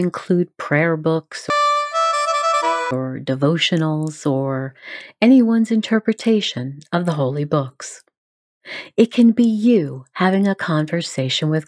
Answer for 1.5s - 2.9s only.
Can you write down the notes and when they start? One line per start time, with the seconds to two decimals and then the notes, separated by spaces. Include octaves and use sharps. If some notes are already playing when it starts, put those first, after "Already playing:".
Already playing: D5
1.93 E5
2.13 D5
2.27 E5
2.33 D5
2.43 E5
2.53 D5
2.62 E4 B4